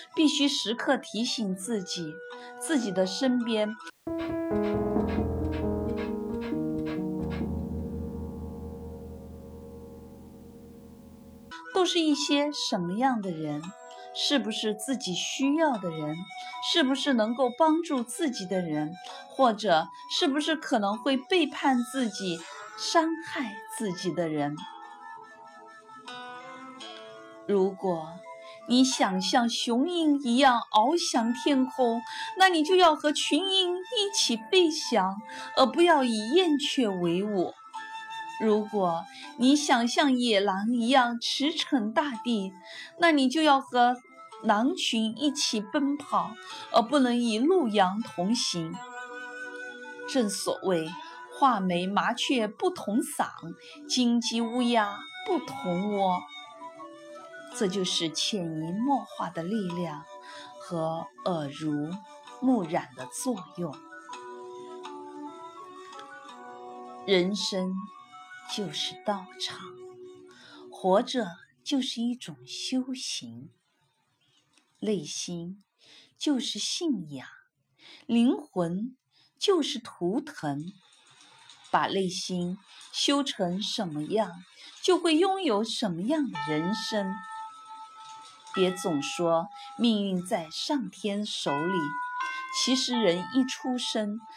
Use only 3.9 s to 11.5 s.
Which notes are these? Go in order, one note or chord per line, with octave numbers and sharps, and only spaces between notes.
E4
E4
G#3
B1
E1
E1
D#4
G#3
A#3
A#3
A#3
D#3
A#3
F#3
D#2
E1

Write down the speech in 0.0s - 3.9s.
必须时刻提醒自己，自己的身边